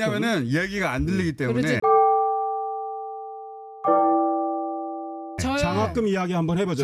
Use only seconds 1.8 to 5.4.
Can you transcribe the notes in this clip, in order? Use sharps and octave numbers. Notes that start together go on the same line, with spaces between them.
A4 G5 D6
E4 B4 D5 G5 D6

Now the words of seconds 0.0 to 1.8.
왜냐하면은 이야기가 안 들리기 때문에.